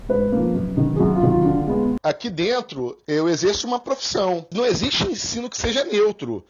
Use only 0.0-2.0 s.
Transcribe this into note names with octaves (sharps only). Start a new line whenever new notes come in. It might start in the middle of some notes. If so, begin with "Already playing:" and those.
G#2 B4
F3 A#3
F#2
D#3 F#3
G#4
F#2 F#4
F4
D#3 F#3
F4
D3
G#3 B3